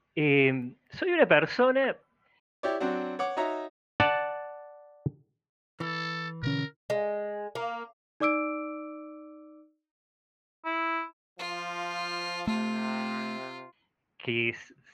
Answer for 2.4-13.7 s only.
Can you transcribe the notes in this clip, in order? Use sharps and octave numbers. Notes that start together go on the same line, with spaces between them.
E4 G4 C#5 D5
F#3 C4 D4 F#4
C#5 F#5 D6
D#4 F#4 C#5 E5 A#5
D5 F#5 A5
E3 A4
B2 D3 C#4 A#4
G#3
A#3
D#4 D5 D6 E6 D7
E4
F3 F4
C3 A3 F4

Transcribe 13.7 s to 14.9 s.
que es,